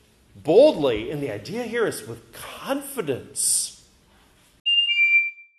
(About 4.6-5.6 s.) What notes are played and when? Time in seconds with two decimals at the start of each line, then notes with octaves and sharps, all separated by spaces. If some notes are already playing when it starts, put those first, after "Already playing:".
4.66 F7
4.77 F7
4.89 D7